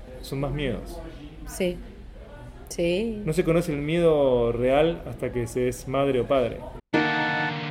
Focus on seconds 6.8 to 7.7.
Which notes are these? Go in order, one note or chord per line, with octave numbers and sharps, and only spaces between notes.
D3 D#3 A#3 D#4 F#5 A5